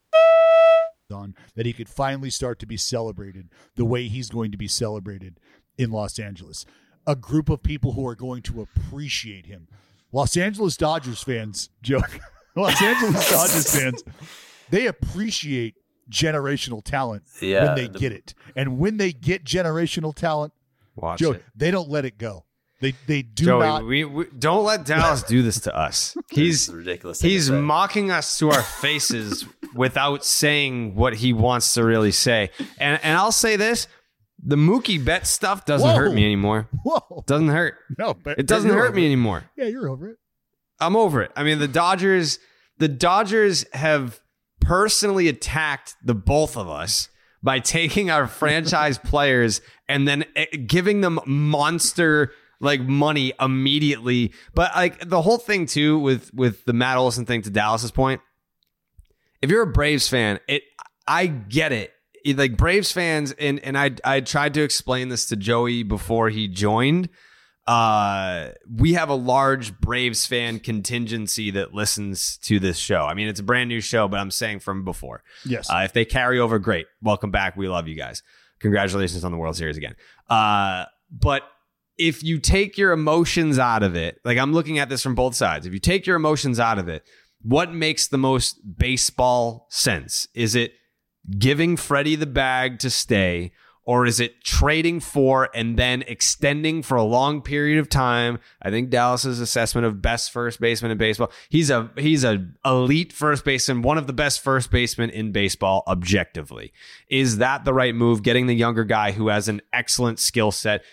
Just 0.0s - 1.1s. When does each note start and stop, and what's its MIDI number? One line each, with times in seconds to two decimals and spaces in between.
0.14 0.82 76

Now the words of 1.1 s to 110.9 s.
on, that he could finally start to be celebrated the way he's going to be celebrated in Los Angeles. A group of people who are going to appreciate him. Los Angeles Dodgers fans, Joe. Los Angeles Dodgers fans, they appreciate generational talent Yeah, when they the- get it. And when they get generational talent, Watch Joey, it. they don't let it go. They they do Joey, not we, we don't let Dallas do this to us. He's ridiculous He's mocking us to our faces without saying what he wants to really say. And and I'll say this: the Mookie Betts stuff doesn't Whoa. hurt me anymore. Whoa. Doesn't hurt. No, but It doesn't hurt me it. anymore. Yeah, you're over it. I'm over it. I mean, the Dodgers, the Dodgers have personally attacked the both of us by taking our franchise players and then eh, giving them monster like money immediately. But like the whole thing too with with the Matt Olson thing to Dallas's point, if you're a Braves fan, it I get it. It- Like Braves fans, and and I I tried to explain this to Joey before he joined. Uh, we have a large Braves fan contingency that listens to this show. I mean, it's a brand new show, but I'm saying from before. Yes. Uh, if they carry over, great. Welcome back. We love you guys. Congratulations on the World Series again. Uh, but if you take your emotions out of it, like I'm looking at this from both sides, if you take your emotions out of it, what makes the most baseball sense? Is it giving Freddie the bag to stay, or is it trading for and then extending for a long period of time? I think Dallas's assessment of best first baseman in baseball. He's a he's a elite first baseman, one of the best first basemen in baseball objectively. Is that the right move? Getting the younger guy who has an excellent skill set.